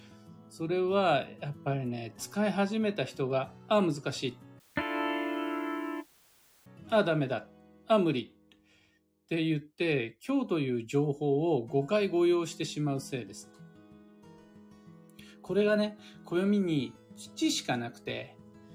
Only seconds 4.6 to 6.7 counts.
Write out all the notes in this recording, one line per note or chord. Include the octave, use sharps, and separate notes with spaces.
D4 E4 F4 A4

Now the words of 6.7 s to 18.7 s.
ああダメだ。ああ、無理って言って、今日という情報を誤解誤用してしまうせいです。これがね、暦に基しかなくて、